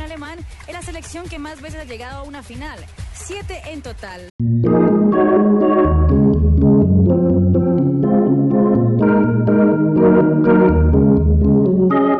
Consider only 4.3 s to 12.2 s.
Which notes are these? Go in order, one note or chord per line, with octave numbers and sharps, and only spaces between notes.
A#2
F3 A#3 D#4 G#4
G#3
D#4 F#4 C#5
G#3
D#4 F#4 C#5
D#2
C#3 G#3
D#2
C#3 G#3
F#2
F3 C4
F#2
F3 C4
C#3
G#3 C4 F4
C#3
G#3 C4 F4
A#2
G#3 D#4 A#4
A#2
G#3 D#4 A#4
D#3
F#3 A#3 D#4 A#4
D#3
F#3 A#3 D#4 A#4
D#2
C#3 G#3
D#2
C#3 G#3
F#3
C#4 G#4 D#5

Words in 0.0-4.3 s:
en alemán, es la selección que más veces ha llegado a una final. Siete en total.